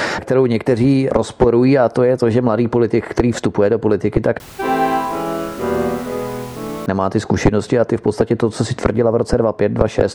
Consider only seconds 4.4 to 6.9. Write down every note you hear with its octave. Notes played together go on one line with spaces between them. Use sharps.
E3 A3 C4 E4 G4
E3 G#3 C#4
E2 B2 G3 A#3
B2 G#3 B3
E3 A3 D4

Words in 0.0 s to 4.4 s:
kterou někteří rozporují a to je to, že mladý politik, který vstupuje do politiky, tak